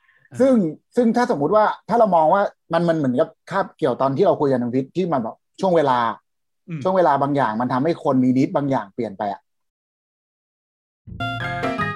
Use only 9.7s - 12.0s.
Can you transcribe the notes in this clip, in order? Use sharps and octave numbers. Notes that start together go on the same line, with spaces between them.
F1 A#1 F2
A1 A#2 C4 F5
G#1 C3 F3 F5 G6 G#6
A#3 C4 E5
G#2 D#3 G3 G#4 D#6 A#6